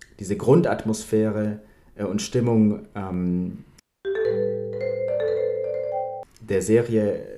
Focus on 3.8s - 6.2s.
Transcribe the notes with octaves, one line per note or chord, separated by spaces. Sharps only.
G4
A4
A2 G3 B4
B4
C5
D5
A4
B4
C5
D5
C5
D5
G5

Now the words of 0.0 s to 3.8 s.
diese Grundatmosphäre äh, und Stimmung ähm,